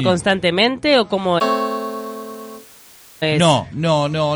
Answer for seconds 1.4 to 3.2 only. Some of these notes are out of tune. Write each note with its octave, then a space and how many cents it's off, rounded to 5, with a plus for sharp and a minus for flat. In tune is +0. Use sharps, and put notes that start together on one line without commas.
A3 +0 C4 +0 C#5 +0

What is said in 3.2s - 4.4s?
es? No, no, no,